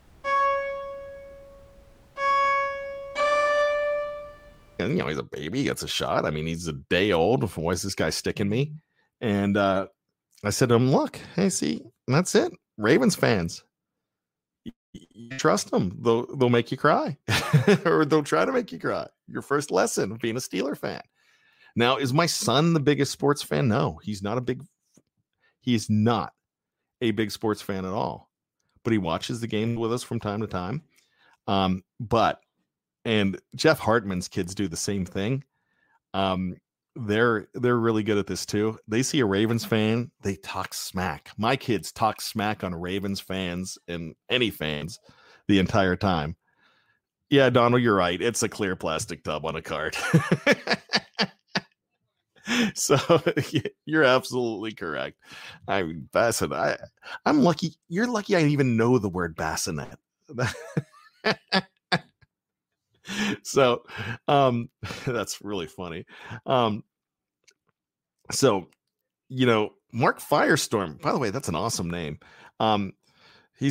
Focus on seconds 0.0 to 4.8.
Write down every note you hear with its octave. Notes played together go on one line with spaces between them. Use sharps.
C#5
C#5
D5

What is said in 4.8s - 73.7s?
and you know he's a baby, he gets a shot. I mean, he's a day old. Why is this guy sticking me? And uh, I said to him, "Look, hey, see, that's it. Ravens fans, you, trust them; they'll they'll make you cry, or they'll try to make you cry. Your first lesson of being a Steeler fan. Now, is my son the biggest sports fan? No, he's not a big. He's not a big sports fan at all, but he watches the game with us from time to time. Um, but and Jeff Hartman's kids do the same thing. Um, they're they're really good at this too. They see a Ravens fan, they talk smack. My kids talk smack on Ravens fans and any fans the entire time. Yeah, Donald, you're right. It's a clear plastic tub on a cart. so you're absolutely correct. I mean, bassinet. I, I'm lucky. You're lucky. I even know the word bassinet. so um that's really funny. Um so you know mark firestorm by the way that's an awesome name. Um he